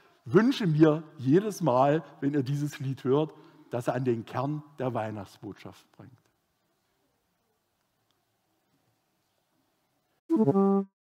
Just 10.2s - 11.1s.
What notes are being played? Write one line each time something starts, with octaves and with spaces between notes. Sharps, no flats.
E4
A3
C#3
G3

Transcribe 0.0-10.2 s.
wünsche mir jedes Mal, wenn ihr dieses Lied hört, dass er an den Kern der Weihnachtsbotschaft bringt.